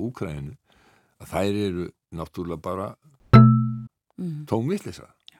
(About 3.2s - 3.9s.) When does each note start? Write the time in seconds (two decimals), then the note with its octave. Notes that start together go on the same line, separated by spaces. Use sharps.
3.33 B2 A3 E6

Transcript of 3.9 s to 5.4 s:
Mm. tómvillisa,